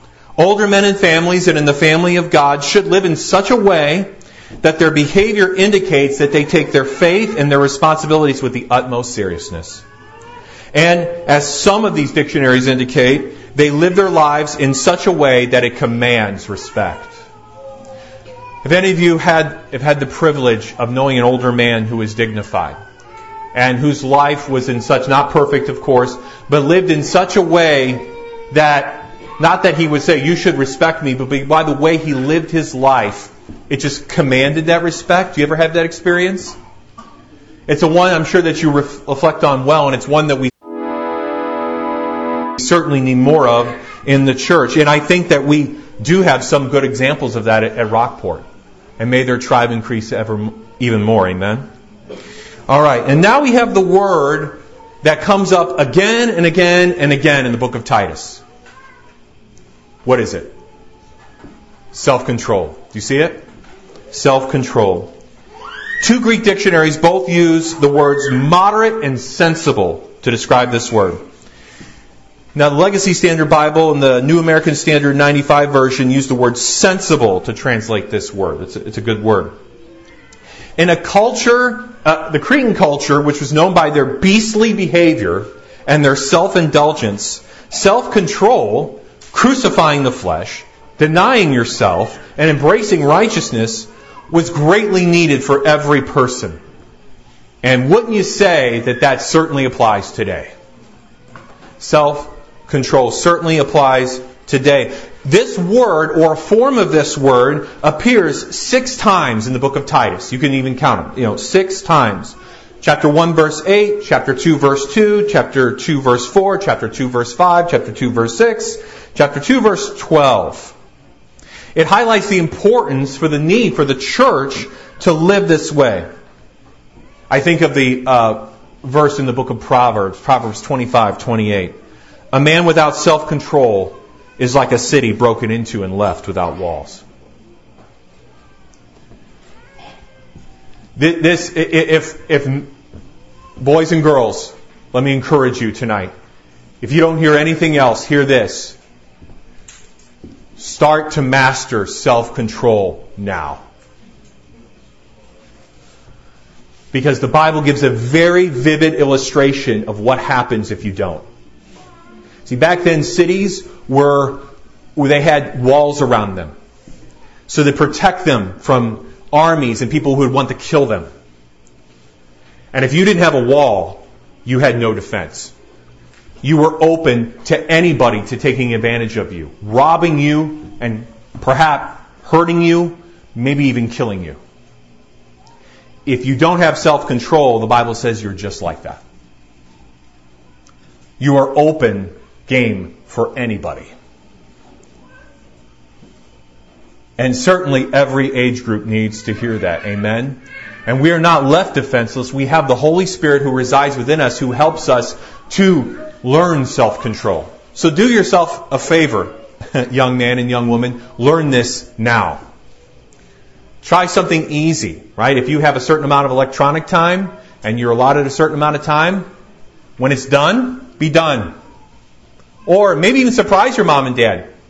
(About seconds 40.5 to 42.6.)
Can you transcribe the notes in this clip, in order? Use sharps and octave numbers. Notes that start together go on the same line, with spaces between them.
B3 D4 E4 G#4